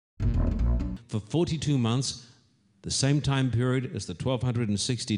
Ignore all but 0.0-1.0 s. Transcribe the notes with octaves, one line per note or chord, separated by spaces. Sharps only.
G1 A#2
D#1
E3 A3
A#1 F3
F#3 D4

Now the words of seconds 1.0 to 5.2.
for 42 months, the same time period as the 1260